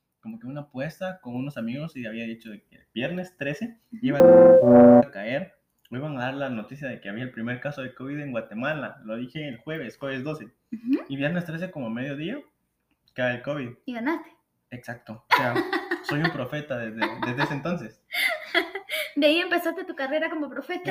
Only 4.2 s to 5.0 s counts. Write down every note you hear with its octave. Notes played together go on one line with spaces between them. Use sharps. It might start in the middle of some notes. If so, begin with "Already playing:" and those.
Already playing: A2 F3 B3 C5
B2 B3 D5